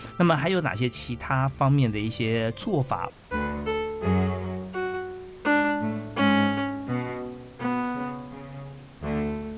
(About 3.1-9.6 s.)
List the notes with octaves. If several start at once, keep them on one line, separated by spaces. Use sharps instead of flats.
D2 D3 B4
A4
F#2 F#3 G#4
F#4
G#2 G#3 D4
A2 A3
G#2 G#3 C#4
B2
B2 B3
C#3
C#3
D2 D3 A3